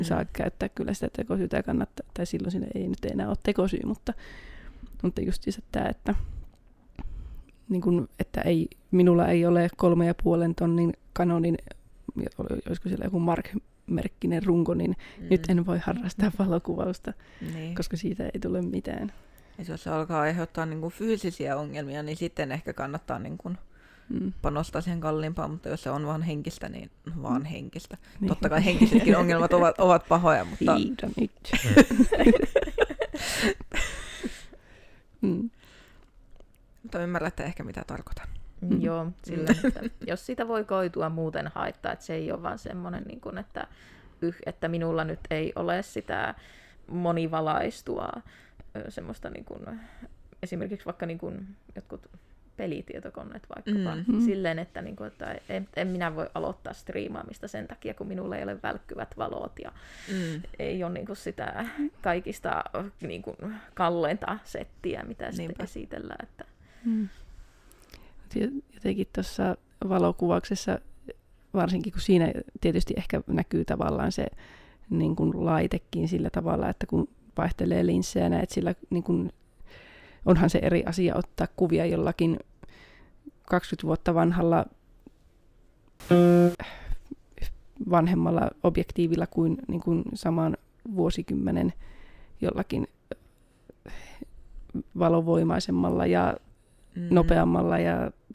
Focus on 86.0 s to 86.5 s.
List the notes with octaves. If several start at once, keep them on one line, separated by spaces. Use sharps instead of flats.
F3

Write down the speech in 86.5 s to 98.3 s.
vanhemmalla objektiivilla kuin, niin kuin saman vuosikymmenen jollakin valovoimaisemmalla ja mm. nopeammalla ja